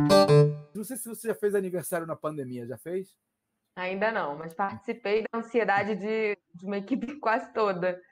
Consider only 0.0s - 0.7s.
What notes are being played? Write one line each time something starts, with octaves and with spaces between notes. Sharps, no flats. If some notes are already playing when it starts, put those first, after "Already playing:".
Already playing: D3
G3 D4 G4
D3